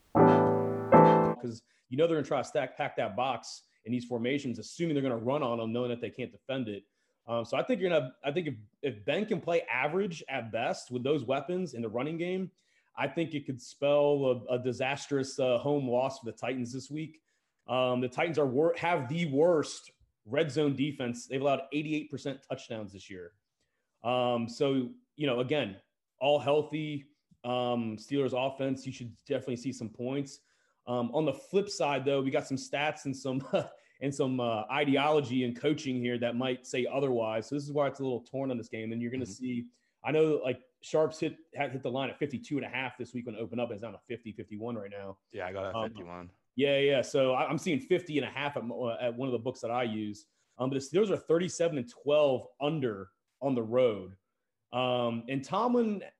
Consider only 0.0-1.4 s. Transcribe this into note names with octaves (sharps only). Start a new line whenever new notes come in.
A2 E3 G3 B3 D4
E3 A3 D4 G4 C5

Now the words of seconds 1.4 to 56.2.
because you know they're going to try to stack pack that box in these formations, assuming they're going to run on them, knowing that they can't defend it. Um, so I think you're gonna. I think if, if Ben can play average at best with those weapons in the running game, I think it could spell a, a disastrous uh, home loss for the Titans this week. Um, the Titans are wor- have the worst red zone defense. They've allowed 88% touchdowns this year. Um, so you know, again, all healthy um, Steelers offense. You should definitely see some points. Um, on the flip side, though, we got some stats and some and some uh, ideology and coaching here that might say otherwise. So this is why it's a little torn on this game. And you're going to mm-hmm. see, I know like Sharps hit hit the line at 52 and a half this week when it opened up. It's down to 50, 51 right now. Yeah, I got um, 51. Yeah, yeah. So I, am seeing 50 and a half at, at, one of the books that I use. Um, but the Steelers are 37 and 12 under on the road. Um, and Tomlin